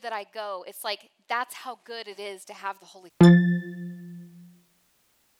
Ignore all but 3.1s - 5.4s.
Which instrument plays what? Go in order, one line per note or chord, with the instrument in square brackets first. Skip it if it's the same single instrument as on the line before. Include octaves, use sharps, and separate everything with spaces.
[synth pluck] F3 A6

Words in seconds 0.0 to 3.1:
that I go. It's like, that's how good it is to have the Holy